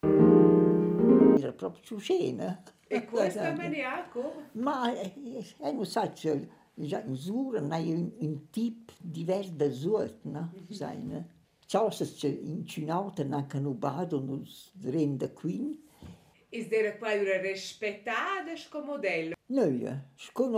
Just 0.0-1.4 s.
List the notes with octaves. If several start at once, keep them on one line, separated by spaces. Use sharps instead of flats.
D#3 G3
F3 G#3
G3 A#3
G#3 C4
C4 D#4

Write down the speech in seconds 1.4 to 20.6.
era proprio scena. E questa maniaco? Ma eh, eh, non sai, già in Sura hai un, un tipo diverso da Sura, no? Mm-hmm. Sai, no? Ciò se in Cinauta non bado, non rende qui. Is there poi una rispettata come modello? No, come